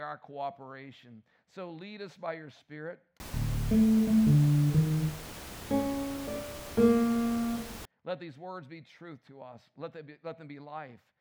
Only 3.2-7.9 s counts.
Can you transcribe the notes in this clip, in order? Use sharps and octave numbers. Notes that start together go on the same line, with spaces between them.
D1
A3
A3
D3
D#3
C#4
D5
A#3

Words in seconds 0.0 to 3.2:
our cooperation. So lead us by your Spirit.